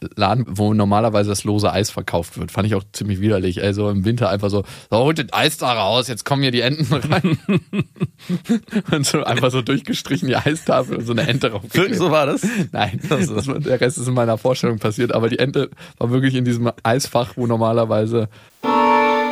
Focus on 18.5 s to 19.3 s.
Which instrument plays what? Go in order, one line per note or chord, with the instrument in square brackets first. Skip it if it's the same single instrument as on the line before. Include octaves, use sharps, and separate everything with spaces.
[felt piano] B3 [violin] D4 A#4 [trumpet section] A4 [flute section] A#5 C#6 E6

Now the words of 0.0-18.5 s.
Laden, wo normalerweise das lose Eis verkauft wird. Fand ich auch ziemlich widerlich. Also im Winter einfach so, so holt das Eis da raus, jetzt kommen hier die Enten rein. und so einfach so durchgestrichen die Eistafel und so eine Ente raufgeklebt. so war das? Nein, das war, der Rest ist in meiner Vorstellung passiert, aber die Ente war wirklich in diesem Eisfach, wo normalerweise